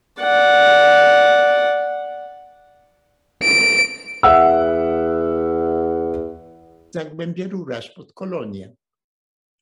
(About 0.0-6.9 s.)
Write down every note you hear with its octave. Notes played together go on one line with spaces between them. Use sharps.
D5 F#5
D7
E2 E5 F#5 E6